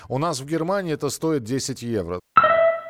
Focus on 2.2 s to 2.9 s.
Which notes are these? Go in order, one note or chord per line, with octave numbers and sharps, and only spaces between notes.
E6
D#5
E5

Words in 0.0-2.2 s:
У нас в Германии это стоит 10 евро.